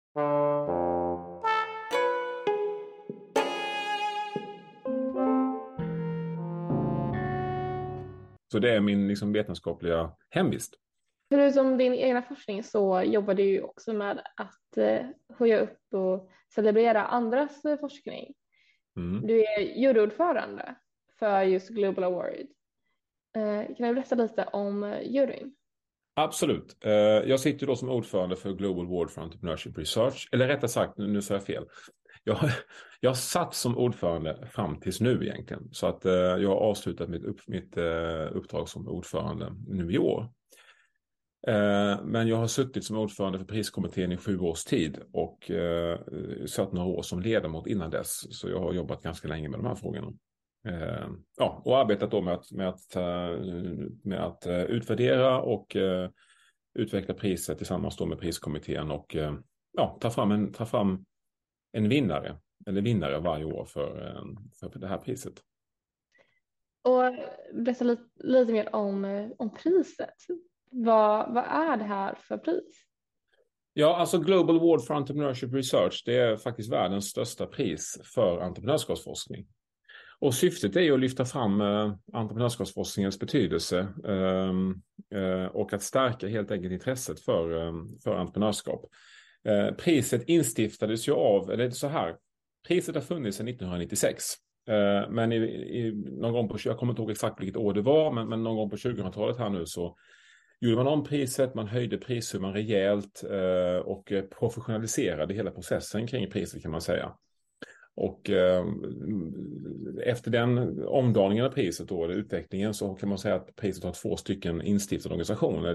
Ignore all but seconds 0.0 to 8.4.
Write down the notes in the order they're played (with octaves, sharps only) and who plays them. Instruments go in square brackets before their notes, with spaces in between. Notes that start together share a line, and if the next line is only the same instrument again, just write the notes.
[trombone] D3
F2
[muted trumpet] A4
[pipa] F3 B4 C#5
[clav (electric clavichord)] G#4
[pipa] F3 G3 G#3 [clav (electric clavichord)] C#4 A4 [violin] G#4 G#5
[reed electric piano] A#3 C4 C5
[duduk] C4 [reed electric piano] F#4 C5 D5
[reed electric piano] A4
[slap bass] E3 G#3 [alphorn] A#4
[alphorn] F3
[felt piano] B1 A2 C#3
[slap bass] G2 [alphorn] F#4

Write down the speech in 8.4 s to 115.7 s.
Så det är min liksom, vetenskapliga hemvist. Förutom din egna forskning så jobbar du ju också med att eh, höja upp och celebrera andras eh, forskning. Mm. Du är juryordförande för just Global Award. Eh, kan du berätta lite om juryn? Absolut. Jag sitter då som ordförande för Global Award for Entrepreneurship Research. Eller rättare sagt, nu sa jag fel. Jag, jag satt som ordförande fram tills nu egentligen. Så att eh, jag har avslutat mitt, upp, mitt eh, uppdrag som ordförande nu i år. Eh, men jag har suttit som ordförande för priskommittén i sju års tid och eh, satt några år som ledamot innan dess. Så jag har jobbat ganska länge med de här frågorna. Ja, och arbetat då med att, med att, med att utvärdera och utveckla priset tillsammans då med priskommittén och ja, ta, fram en, ta fram en vinnare eller vinnare varje år för, för det här priset. Och berätta lite, lite mer om, om priset. Vad, vad är det här för pris? Ja, alltså Global Award for Entrepreneurship Research, det är faktiskt världens största pris för entreprenörskapsforskning. Och syftet är ju att lyfta fram eh, entreprenörskapsforskningens betydelse eh, eh, och att stärka helt enkelt intresset för, eh, för entreprenörskap. Eh, priset instiftades ju av, eller så här, priset har funnits sedan 1996. Eh, men i, i, någon gång på, jag kommer inte ihåg exakt vilket år det var, men, men någon gång på 2000-talet här nu så gjorde man om priset, man höjde prissumman rejält eh, och professionaliserade hela processen kring priset kan man säga. Och eh, efter den omdaningen av priset då, eller utvecklingen, så kan man säga att priset har två stycken instiftade organisationer.